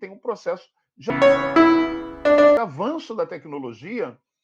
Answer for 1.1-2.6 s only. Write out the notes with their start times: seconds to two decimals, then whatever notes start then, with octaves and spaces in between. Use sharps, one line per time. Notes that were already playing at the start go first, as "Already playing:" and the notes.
Already playing: C#3 E3 B3
1.22 C#5
1.56 E4
2.25 D4
2.38 D4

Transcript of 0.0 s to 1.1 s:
tem um processo de